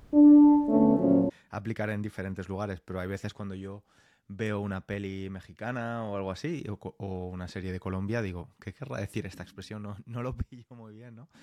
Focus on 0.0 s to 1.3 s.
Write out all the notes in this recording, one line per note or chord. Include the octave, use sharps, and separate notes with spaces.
D4
D2 A3 B3 C#4
A#2 F3 F#3 C#4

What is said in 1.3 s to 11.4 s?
aplicar en diferentes lugares. Pero hay veces cuando yo veo una peli mexicana o algo así, o, una serie de Colombia, digo, ¿qué querrá decir esta expresión? No, no lo pillo muy bien, ¿no?